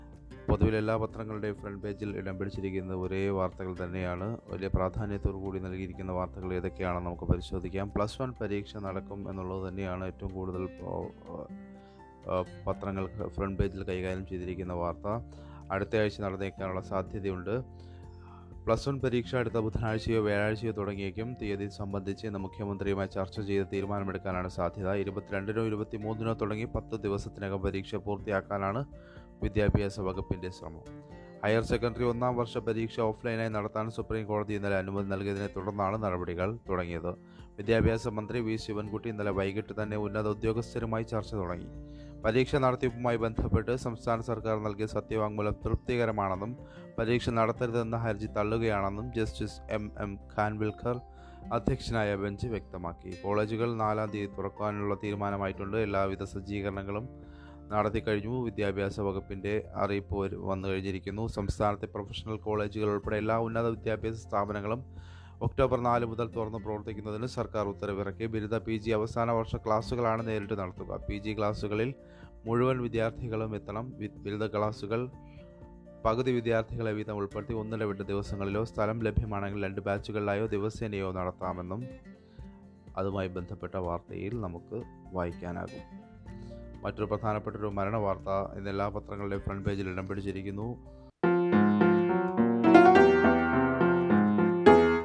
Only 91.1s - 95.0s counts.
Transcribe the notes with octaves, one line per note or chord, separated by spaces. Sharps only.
F3
G#2
F3
F#3
A#2
F#3 E4
F4
F#4
E2 G4
E2
C3
F3
G#2
F3
E2 G#4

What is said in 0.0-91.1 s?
പൊതുവിൽ എല്ലാ പത്രങ്ങളുടെയും ഫ്രണ്ട് പേജിൽ ഇടം പിടിച്ചിരിക്കുന്ന ഒരേ വാർത്തകൾ തന്നെയാണ്. വലിയ പ്രാധാന്യത്തോടു കൂടി നൽകിയിരിക്കുന്ന വാർത്തകൾ ഏതൊക്കെയാണെന്ന് നമുക്ക് പരിശോധിക്കാം. പ്ലസ് വൺ പരീക്ഷ നടക്കും എന്നുള്ളത് തന്നെയാണ് ഏറ്റവും കൂടുതൽ പത്രങ്ങൾ ഫ്രണ്ട് പേജിൽ കൈകാര്യം ചെയ്തിരിക്കുന്ന വാർത്ത. അടുത്ത ആഴ്ച നടന്നേക്കാനുള്ള സാധ്യതയുണ്ട്. പ്ലസ് വൺ പരീക്ഷ അടുത്ത ബുധനാഴ്ചയോ വ്യാഴാഴ്ചയോ തുടങ്ങിയേക്കും. തീയതി സംബന്ധിച്ച് ഇന്ന് മുഖ്യമന്ത്രിയുമായി ചർച്ച ചെയ്ത് തീരുമാനമെടുക്കാനാണ് സാധ്യത. ഇരുപത്തിരണ്ടിനോ ഇരുപത്തിമൂന്നിനോ തുടങ്ങി പത്ത് ദിവസത്തിനകം പരീക്ഷ പൂർത്തിയാക്കാനാണ് വിദ്യാഭ്യാസ വകുപ്പിന്റെ ശ്രമം. ഹയർ സെക്കൻഡറി ഒന്നാം വർഷ പരീക്ഷ ഓഫ്ലൈനായി നടത്താൻ സുപ്രീം കോടതി ഇന്നലെ അനുമതി നൽകിയതിനെ തുടർന്നാണ് നടപടികൾ തുടങ്ങിയത്. വിദ്യാഭ്യാസ മന്ത്രി വി. ശിവൻകുട്ടി ഇന്നലെ വൈകിട്ട് തന്നെ ഉന്നത ഉദ്യോഗസ്ഥരുമായി ചർച്ച തുടങ്ങി. പരീക്ഷ നടത്തിപ്പുമായി ബന്ധപ്പെട്ട് സംസ്ഥാന സർക്കാർ നൽകിയ സത്യവാങ്മൂലം തൃപ്തികരമാണെന്നും പരീക്ഷ നടത്തരുതെന്ന ഹർജി തള്ളുകയാണെന്നും ജസ്റ്റിസ് എം. എം. ഖാൻവിൽക്കർ അധ്യക്ഷനായ ബെഞ്ച് വ്യക്തമാക്കി. കോളേജുകൾ നാലാം തീയതി തുറക്കാനുള്ള തീരുമാനമായിട്ടുണ്ട്. എല്ലാവിധ സജ്ജീകരണങ്ങളും നടത്തിക്കഴിഞ്ഞു. വിദ്യാഭ്യാസ വകുപ്പിന്റെ അറിയിപ്പ് വന്നു കഴിഞ്ഞിരിക്കുന്നു. സംസ്ഥാനത്തെ പ്രൊഫഷണൽ കോളേജുകൾ ഉൾപ്പെടെ എല്ലാ ഉന്നത വിദ്യാഭ്യാസ സ്ഥാപനങ്ങളും ഒക്ടോബർ നാല് മുതൽ തുറന്ന് പ്രവർത്തിക്കുന്നതിന് സർക്കാർ ഉത്തരവിറക്കി. ബിരുദ പി ജി അവസാന വർഷ ക്ലാസ്സുകളാണ് നേരിട്ട് നടത്തുക. പി ജി ക്ലാസ്സുകളിൽ മുഴുവൻ വിദ്യാർത്ഥികളും എത്തണം. ബിരുദ ക്ലാസ്സുകൾ പകുതി വിദ്യാർത്ഥികളെ വീതം ഉൾപ്പെടുത്തി ഒന്നിടവിട്ട ദിവസങ്ങളിലോ സ്ഥലം ലഭ്യമാണെങ്കിൽ രണ്ട് ബാച്ചുകളിലായോ ദിവസേനയോ നടത്താമെന്നും അതുമായി ബന്ധപ്പെട്ട വാർത്തയിൽ നമുക്ക് വായിക്കാനാകും. മറ്റൊരു പ്രധാനപ്പെട്ട ഒരു മരണ വാർത്ത ഇന്ന് എല്ലാ പത്രങ്ങളുടെയും ഫ്രണ്ട് പേജിൽ ഇടം പിടിച്ചിരിക്കുന്നു.